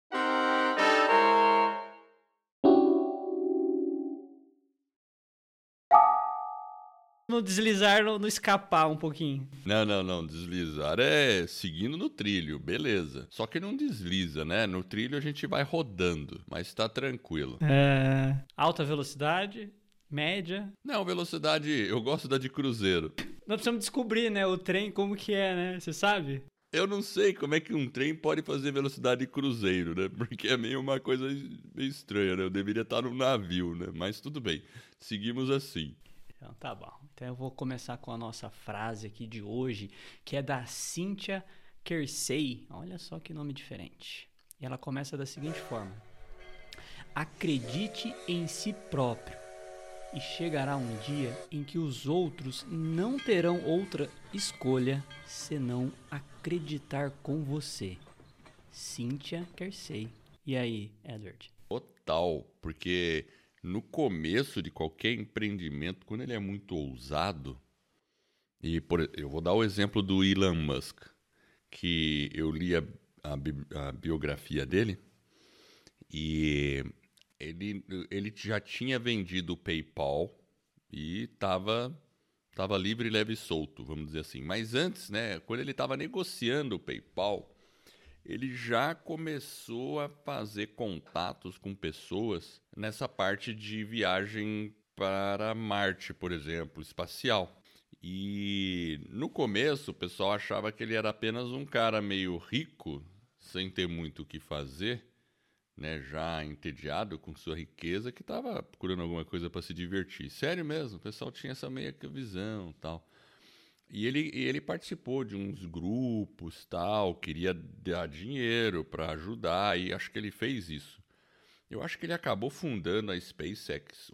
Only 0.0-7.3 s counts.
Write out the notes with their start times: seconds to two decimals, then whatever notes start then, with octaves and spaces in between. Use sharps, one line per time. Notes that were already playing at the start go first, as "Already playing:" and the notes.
0.12 C4 D#4 G4 A#4 F#5
0.77 G3 D4 D#4 A4
1.09 G#3 E4 A#4 C5 C#5
2.64 C#4 D4 E4 F#4 G4
5.91 F5 F#5 G#5 A5 D6 D#6